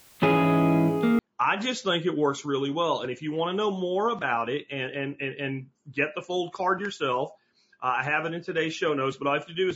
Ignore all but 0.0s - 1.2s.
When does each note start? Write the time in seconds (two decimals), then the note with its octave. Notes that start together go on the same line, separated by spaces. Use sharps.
0.22 G#2 E3 G#3 C#4 E4 G#4
1.03 A#3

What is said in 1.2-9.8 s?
I just think it works really well. And if you want to know more about it and, and, and, get the fold card yourself, uh, I have it in today's show notes, but all you have to do is